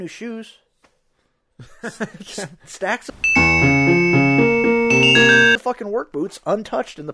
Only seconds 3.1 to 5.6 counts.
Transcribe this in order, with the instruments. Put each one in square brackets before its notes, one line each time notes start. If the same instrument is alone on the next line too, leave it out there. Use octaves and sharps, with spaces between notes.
[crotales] E7
[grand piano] E2 [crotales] C#7
[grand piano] C#3
F3
C#3
A#3
A#3
[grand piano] C3 [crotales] E7
[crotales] F7
[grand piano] A#3 [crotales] G#6
[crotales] G6